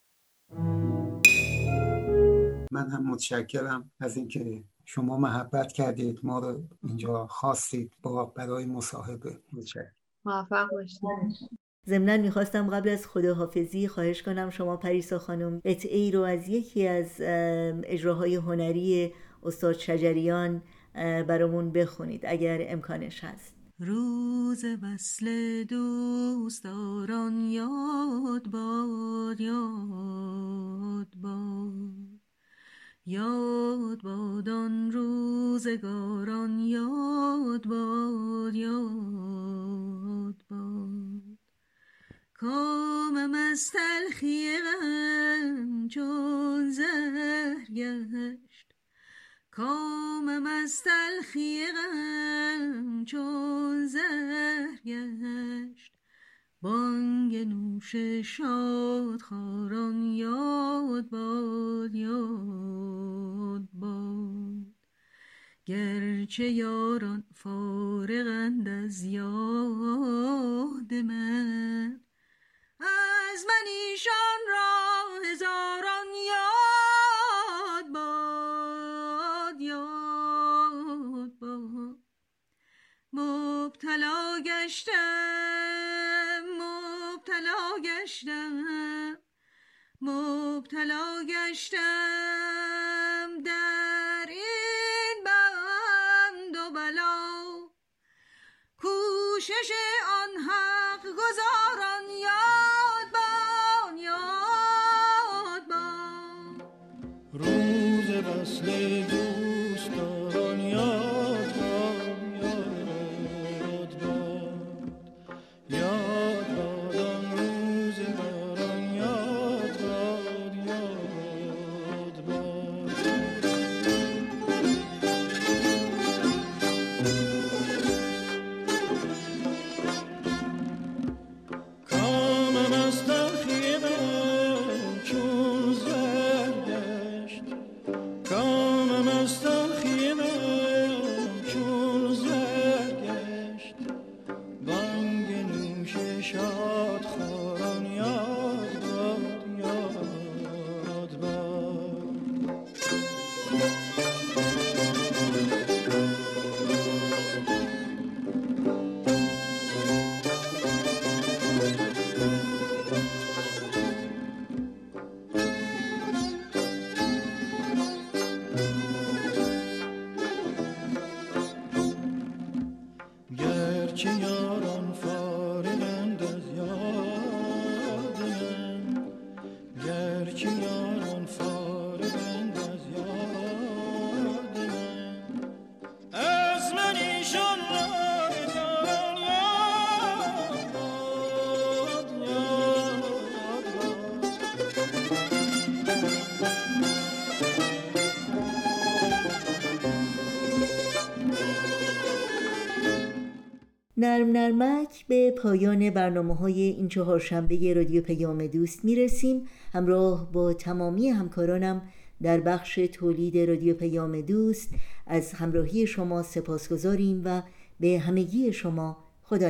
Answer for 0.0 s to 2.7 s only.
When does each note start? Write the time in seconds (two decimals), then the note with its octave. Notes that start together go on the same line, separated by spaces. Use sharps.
0.52 G#2 E3
0.81 B2 D#4
1.25 A1 D#2 A#2 D#7
1.67 F2 C#3 F5
2.05 C#2 A#3 G#4